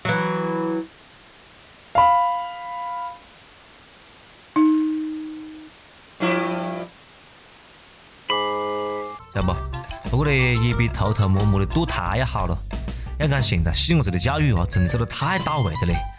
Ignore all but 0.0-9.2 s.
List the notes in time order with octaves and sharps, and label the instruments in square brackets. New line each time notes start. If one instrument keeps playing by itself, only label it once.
[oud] E3 F#3
[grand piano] F5 B5
[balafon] D#4
[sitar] G2 F3 E4
[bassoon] G#2 [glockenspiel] G#5 D6 C7 [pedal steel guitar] B5